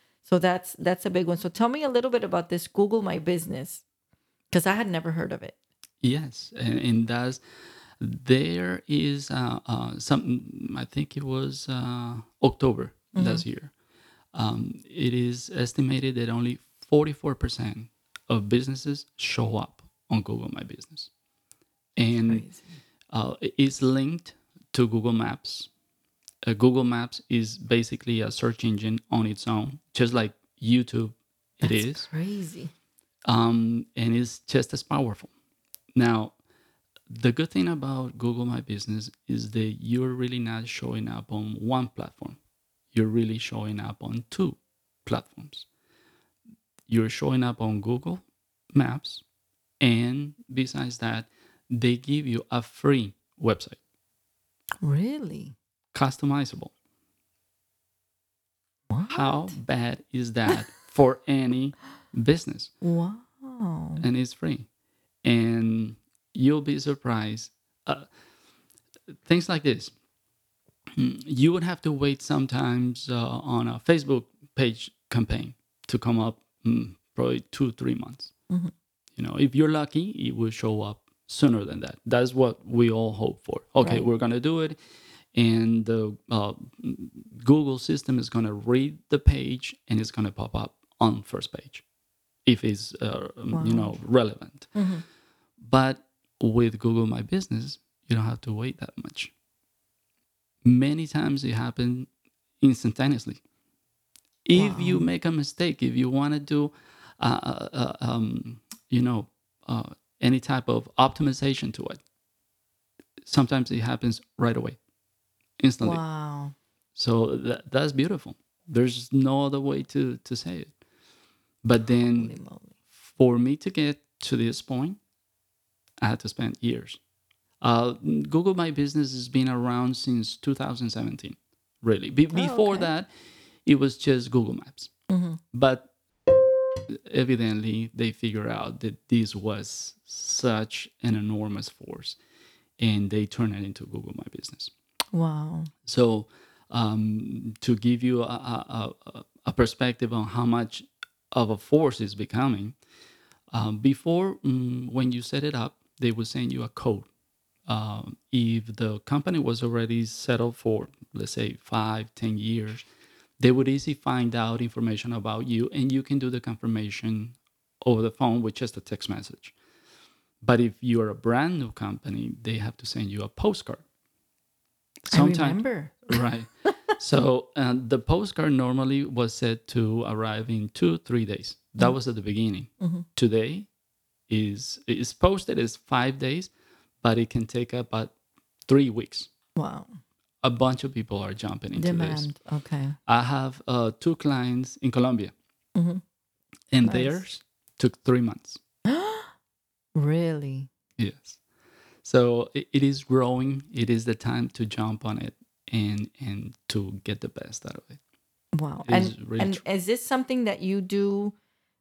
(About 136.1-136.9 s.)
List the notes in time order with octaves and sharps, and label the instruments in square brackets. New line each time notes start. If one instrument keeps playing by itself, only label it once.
[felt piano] C5